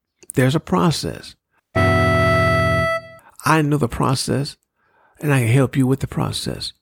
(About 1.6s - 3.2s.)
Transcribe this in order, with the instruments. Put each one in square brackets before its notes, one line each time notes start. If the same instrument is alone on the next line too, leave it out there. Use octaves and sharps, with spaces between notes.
[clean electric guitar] E2 B2 F#4 [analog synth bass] G2 [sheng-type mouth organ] E5